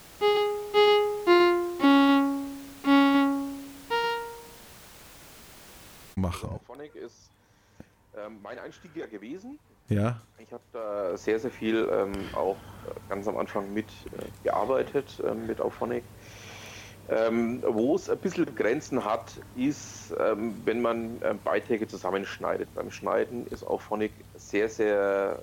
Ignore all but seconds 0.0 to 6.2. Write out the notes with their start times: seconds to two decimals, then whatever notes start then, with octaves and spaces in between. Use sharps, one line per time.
0.22 G#4
0.74 G#4
1.27 F4
1.80 C#4
2.86 C#4
3.91 A#4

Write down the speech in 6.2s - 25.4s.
machen. Also Phonic ist ähm, mein Einstieg ja gewesen. Ja. Ich habe da sehr, sehr viel ähm, auch ganz am Anfang mit äh, gearbeitet, äh, mit Auphonic. Ähm, Wo es ein bisschen Grenzen hat, ist, ähm, wenn man ähm, Beiträge zusammenschneidet. Beim Schneiden ist auch Phonic sehr, sehr.